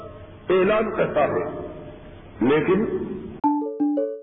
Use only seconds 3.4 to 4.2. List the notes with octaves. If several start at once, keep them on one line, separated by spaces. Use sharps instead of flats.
D4 A5
A4 C#5
D4
A4 C#5